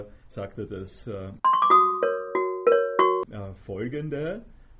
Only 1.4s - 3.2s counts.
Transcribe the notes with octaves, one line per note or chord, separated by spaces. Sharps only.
C6
C#6
D6
F#4 D#6
A#4 C#5
F#4
A#4
C#5
F#4 C#6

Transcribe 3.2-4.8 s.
folgende.